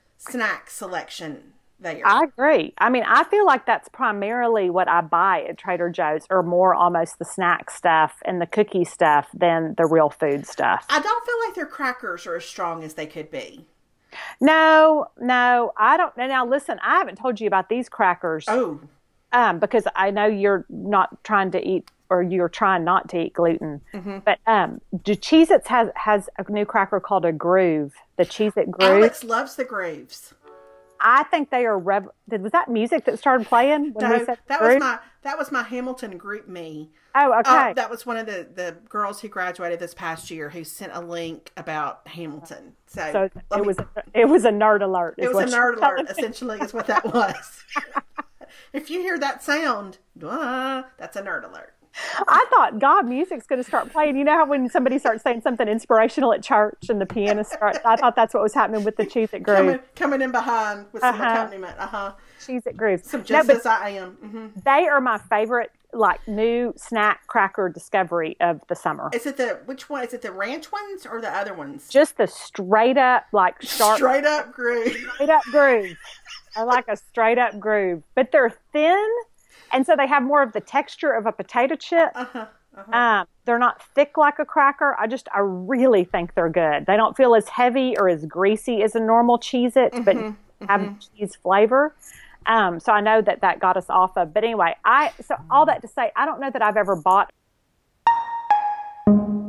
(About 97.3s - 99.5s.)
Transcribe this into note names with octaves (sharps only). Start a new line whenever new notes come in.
A#5
G#5
G#3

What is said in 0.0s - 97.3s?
snack selection there. I agree. I mean, I feel like that's primarily what I buy at Trader Joe's, or more almost the snack stuff and the cookie stuff than the real food stuff. I don't feel like their crackers are as strong as they could be. No, no, I don't. Now, listen, I haven't told you about these crackers Oh, um, because I know you're not trying to eat or you're trying not to eat gluten. But um, do Cheez Its has, has a new cracker called a Groove, the Cheez It Groove. Alex loves the grooves. I think they are. Rev- Did, was that music that started playing No, that was my that was my Hamilton GroupMe. Oh, okay. Uh, that was one of the, the girls who graduated this past year who sent a link about Hamilton. So, So it me- was it was a nerd alert. It was a nerd alert. Essentially, is what that was. if you hear that sound, uh, that's a nerd alert. I thought God, music's going to start playing. You know how when somebody starts saying something inspirational at church and the pianist starts. I thought that's what was happening with the Cheez It Groove. Coming, coming in behind with some Uh-huh. accompaniment. Uh huh. Cheez It Groove. Some No, just but as I am. hmm they are my favorite, like new snack cracker discovery of the summer. Is it the which one? Is it the ranch ones or the other ones? Just the straight up, like sharp, Straight up groove. straight up groove. I like a straight up groove, but they're thin, and so they have more of the texture of a potato chip. Uh-huh, Um, they're not thick like a cracker. I just, I really think they're good. They don't feel as heavy or as greasy as a normal Cheez It, but Mm-hmm, have cheese flavor. Um, so I know that that got us off of. But anyway, I so all that to say, I don't know that I've ever bought